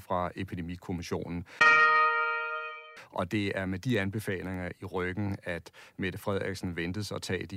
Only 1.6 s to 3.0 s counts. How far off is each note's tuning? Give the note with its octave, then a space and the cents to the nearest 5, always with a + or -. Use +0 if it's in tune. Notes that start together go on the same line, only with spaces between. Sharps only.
A#4 +0 D#5 +0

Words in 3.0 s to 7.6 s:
Og det er med de anbefalinger i ryggen, at Mette Frederiksen ventes at tage de